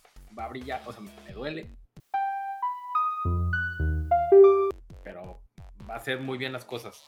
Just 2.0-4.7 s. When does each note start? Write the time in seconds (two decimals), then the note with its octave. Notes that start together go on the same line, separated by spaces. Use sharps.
2.14 G5
2.62 B5
2.95 D#6
3.25 F2
3.53 F#6
3.79 D#2
4.11 F5
4.32 G4
4.44 D6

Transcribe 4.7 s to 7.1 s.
pero va a hacer muy bien las cosas.